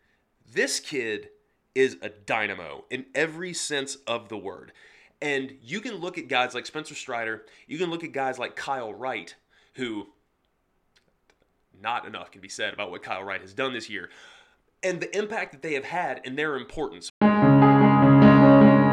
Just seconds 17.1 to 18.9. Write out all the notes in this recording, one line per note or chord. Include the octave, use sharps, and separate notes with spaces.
G#3
C#3
G#4
G#3
C#3
G#3
C#4
G#3